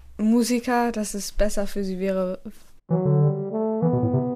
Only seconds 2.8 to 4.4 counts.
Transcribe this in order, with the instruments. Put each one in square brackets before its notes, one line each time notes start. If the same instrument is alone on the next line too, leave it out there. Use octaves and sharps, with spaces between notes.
[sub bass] E3 [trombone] F#3
[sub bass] D3
[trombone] G3
A3
[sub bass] E3 [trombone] B3
[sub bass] B2
A2
C3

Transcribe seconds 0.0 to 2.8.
Musiker, dass es besser für sie wäre